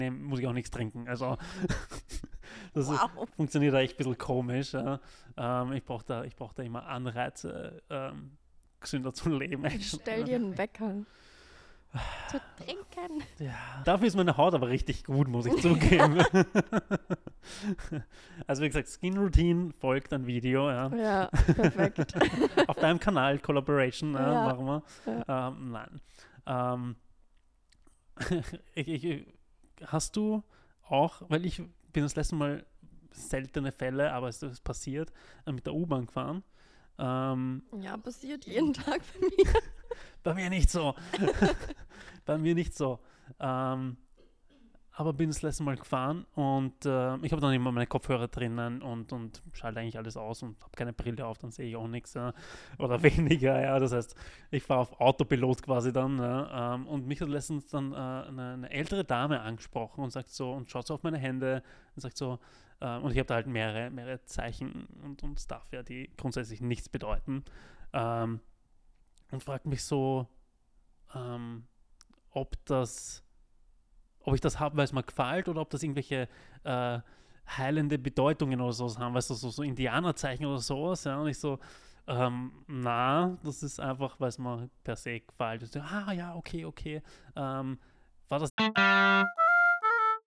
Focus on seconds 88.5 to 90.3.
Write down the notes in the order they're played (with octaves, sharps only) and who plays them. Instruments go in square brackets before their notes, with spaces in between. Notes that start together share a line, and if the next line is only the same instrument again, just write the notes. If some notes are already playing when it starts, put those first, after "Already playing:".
[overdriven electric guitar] A3
[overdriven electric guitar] G3 [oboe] F5
[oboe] E5
F5
A4
A#4
A4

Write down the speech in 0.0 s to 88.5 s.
nehme, muss ich auch nichts trinken. Also das ist, Wow. funktioniert da echt ein bisschen komisch. Ja? Ähm, ich brauche da, ich brauch da immer Anreize, ähm, gesünder zu leben. Stell dir einen Wecker. Zu trinken. Ja. Dafür ist meine Haut aber richtig gut, muss ich zugeben. also wie gesagt, Skin Routine folgt ein Video, ja. Ja, perfekt. Auf deinem Kanal, Collaboration, ja, Ja. machen wir. Ähm, nein. Ähm, ich, ich, hast du auch, weil ich bin das letzte Mal seltene Fälle, aber es ist passiert, mit der U-Bahn gefahren. Ähm, Ja, passiert jeden Tag bei mir. Bei mir nicht so. Bei mir nicht so. Ähm, aber bin das letzte Mal gefahren und äh, ich habe dann immer meine Kopfhörer drinnen und, und schalte eigentlich alles aus und habe keine Brille auf, dann sehe ich auch nichts ja. oder weniger. Ja. Das heißt, ich fahre auf Autopilot quasi dann. Ähm, und mich hat letztens dann äh, eine, eine ältere Dame angesprochen und sagt so und schaut so auf meine Hände und sagt so, äh, und ich habe da halt mehrere, mehrere Zeichen und, und Stuff, ja, die grundsätzlich nichts bedeuten. Ähm, und fragt mich so, ähm, ob das, ob ich das habe, weil es mir gefällt oder ob das irgendwelche äh, heilende Bedeutungen oder sowas haben, weißt du, so, so Indianerzeichen oder sowas, ja, und ich so, ähm, na, das ist einfach, weil es mir per se gefällt. Ich so, ah, ja, okay, okay. Ähm, war das